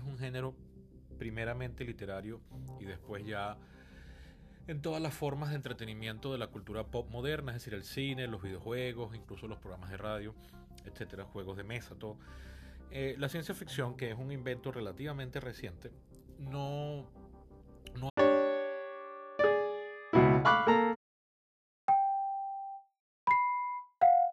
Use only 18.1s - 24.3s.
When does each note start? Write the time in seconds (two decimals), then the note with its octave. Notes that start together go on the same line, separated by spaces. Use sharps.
18.17 D4 G4 C#5
19.39 G#4 D5
20.13 C#2 B2 E4
20.45 F5 B5 C#6 D6 F#6
20.67 A#3 A4 A#5
21.88 G5
23.27 B5 C7
24.01 F5 F#5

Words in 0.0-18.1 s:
es un género primeramente literario y después ya en todas las formas de entretenimiento de la cultura pop moderna, es decir, el cine, los videojuegos, incluso los programas de radio, etcétera, juegos de mesa, todo eh, la ciencia ficción, que es un invento relativamente reciente, no, no